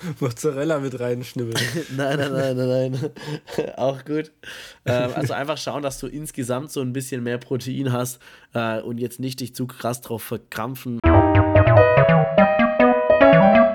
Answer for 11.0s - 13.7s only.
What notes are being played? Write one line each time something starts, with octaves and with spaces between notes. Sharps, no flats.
E2 E4
G2 D#4 G4
G2
G2 D#5
A#2 E5
G#2 B4 D#5
C#3 C#5 E5
E3
D#3
G3 D#5 G5
A#3
B3 B4 D#5
D#5
C#4 C#5 E5
E3
G3 G5
G#3
A#3 E5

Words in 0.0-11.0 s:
Mozzarella mit reinschnibbeln. nein, nein, nein, nein, nein. Auch gut. Ähm, also einfach schauen, dass du insgesamt so ein bisschen mehr Protein hast äh, und jetzt nicht dich zu krass drauf verkrampfen.